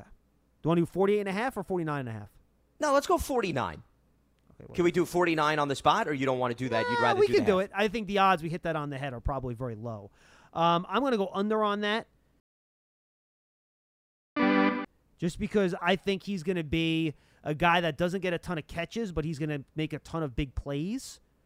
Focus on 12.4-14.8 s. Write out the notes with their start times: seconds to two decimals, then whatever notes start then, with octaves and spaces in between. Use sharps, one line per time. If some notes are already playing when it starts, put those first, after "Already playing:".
14.36 D4
14.39 B3
14.42 G3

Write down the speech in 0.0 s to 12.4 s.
Do you want to do 48 and a half or 49 and a half? No, let's go 49. Okay, Can we do 49 on the spot, or you don't want to do that? You'd rather we do can do it. I think the odds we hit that on the head are probably very low. Um, I'm going to go under on that,